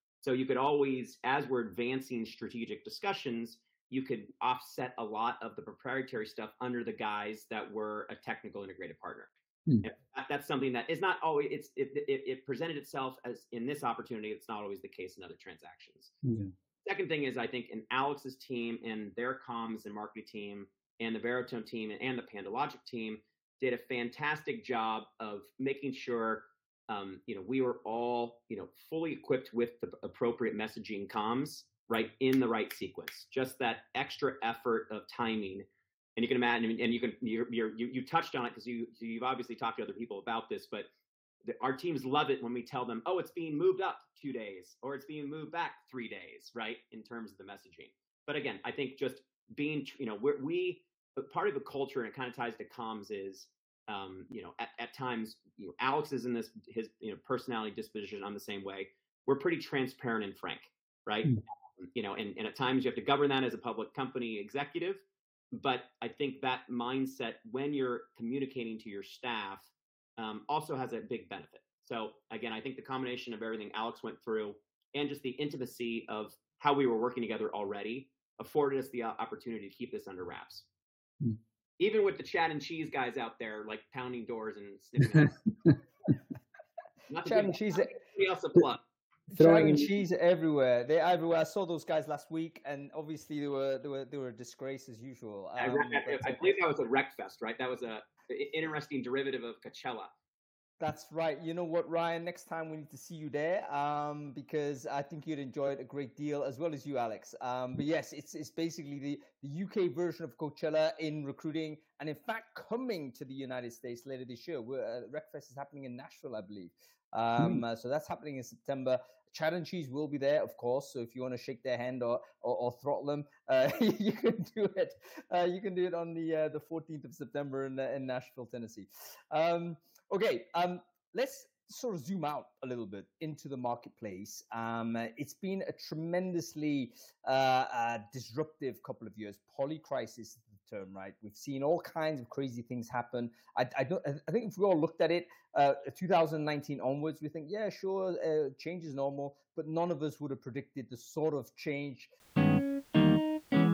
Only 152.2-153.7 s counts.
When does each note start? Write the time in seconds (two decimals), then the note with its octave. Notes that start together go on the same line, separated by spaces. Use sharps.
152.36 G2 D#3 G#3 B3 C#4
152.95 E2 D#3 G3 A#3 D#4
153.52 E3 G#3 B3 C#4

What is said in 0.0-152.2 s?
So you could always, as we're advancing strategic discussions, you could offset a lot of the proprietary stuff under the guise that we're a technical integrated partner. Hmm. That's something that is not always it's it, it, it, presented itself as in this opportunity. It's not always the case in other transactions. Yeah. Second thing is I think in Alex's team and their comms and marketing team and the Veritone team and the PandoLogic team did a fantastic job of making sure um, you know we were all you know fully equipped with the appropriate messaging comms right in the right sequence. Just that extra effort of timing. And you can imagine, and you can you're, you you touched on it because you you've obviously talked to other people about this, but our teams love it when we tell them, oh, it's being moved up two days or it's being moved back three days, right? In terms of the messaging. But again, I think just being, you know, we're, we part of the culture and it kind of ties to comms is, um, you know, at, at times, you know, Alex is in this his you know personality disposition. I'm the same way. We're pretty transparent and frank, right? Mm you know, and, and at times you have to govern that as a public company executive. But I think that mindset when you're communicating to your staff um, also has a big benefit. So again, I think the combination of everything Alex went through and just the intimacy of how we were working together already afforded us the opportunity to keep this under wraps. Mm. Even with the chat and cheese guys out there, like pounding doors and sniffing. Not chat and cheese. else a plug throwing cheese everywhere. They're everywhere. I saw those guys last week, and obviously they were they were they were a disgrace as usual. Um, I, I, I, believe that was a RecFest, right? That was a interesting derivative of Coachella. That's right. You know what, Ryan? Next time we need to see you there um, because I think you'd enjoy it a great deal, as well as you, Alex. Um, but yes, it's it's basically the, the UK version of Coachella in recruiting, and in fact, coming to the United States later this year. Where uh, RecFest is happening in Nashville, I believe. Um, mm. uh, so that's happening in September. Chat and Cheese will be there, of course. So if you want to shake their hand or or, or throttle them, uh, you can do it. Uh, you can do it on the uh, the 14th of September in, uh, in Nashville, Tennessee. Um, okay, um, let's sort of zoom out a little bit into the marketplace. Um, it's been a tremendously uh, uh, disruptive couple of years. Polycrisis is the term, right? We've seen all kinds of crazy things happen. I, I don't. I think if we all looked at it, uh, 2019 onwards, we think, yeah, sure, uh, change is normal, but none of us would have predicted the sort of change,